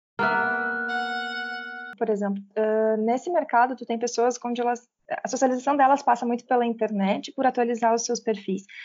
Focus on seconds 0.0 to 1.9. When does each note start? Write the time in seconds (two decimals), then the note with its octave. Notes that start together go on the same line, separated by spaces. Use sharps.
0.19 A#3 B3 E5 F6 F#6
0.88 F#5